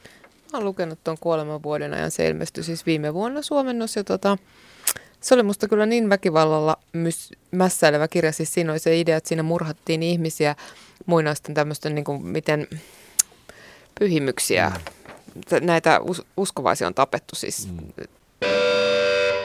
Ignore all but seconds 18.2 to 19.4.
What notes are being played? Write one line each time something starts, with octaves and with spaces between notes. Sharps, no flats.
B4 D5